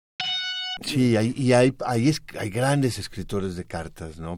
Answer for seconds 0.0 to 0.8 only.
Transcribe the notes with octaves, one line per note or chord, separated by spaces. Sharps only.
F#5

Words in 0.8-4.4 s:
Sí, hay, y hay, hay, hay grandes escritores de cartas, ¿no?